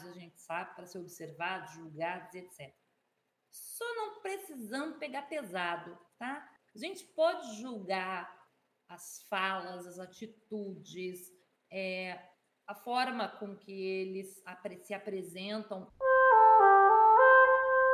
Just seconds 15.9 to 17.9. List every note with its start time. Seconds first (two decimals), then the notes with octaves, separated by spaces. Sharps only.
16.03 C5
16.32 A4
16.60 G4
16.89 A4
17.18 C5
17.47 C5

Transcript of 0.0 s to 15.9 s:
a gente sabe, para ser observados, julgados, etc. Só não precisamos pegar pesado, tá? A gente pode julgar as falas, as atitudes, é, a forma com que eles se apresentam